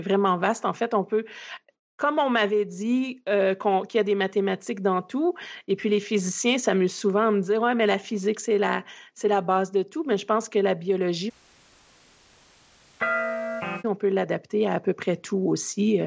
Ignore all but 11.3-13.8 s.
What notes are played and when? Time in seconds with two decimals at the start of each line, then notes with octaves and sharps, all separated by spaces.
13.01 A#3 C5 E5 D#6 F6
13.62 F3 G3 B3